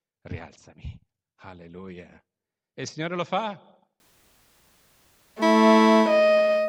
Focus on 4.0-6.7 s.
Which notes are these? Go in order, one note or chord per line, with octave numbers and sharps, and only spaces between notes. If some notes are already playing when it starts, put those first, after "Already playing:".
A3 E4
D#5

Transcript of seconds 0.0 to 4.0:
Rialzami. Alleluia. E il Signore lo fa.